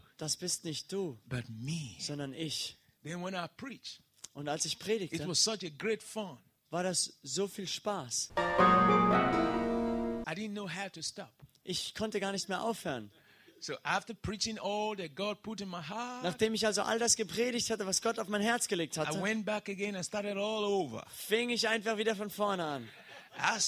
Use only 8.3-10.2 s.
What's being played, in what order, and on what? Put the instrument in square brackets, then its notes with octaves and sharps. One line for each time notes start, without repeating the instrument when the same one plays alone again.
[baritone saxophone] F3 [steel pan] D5 A#5
[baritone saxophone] A#2 [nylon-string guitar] F#3 G#3 [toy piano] G4 D#6 [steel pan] C5 C#5 F#5
[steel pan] G#4 D6
[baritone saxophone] C3 [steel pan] D#5 E5 F#5
[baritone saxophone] A#3 [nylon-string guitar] D#4 E4
[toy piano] F4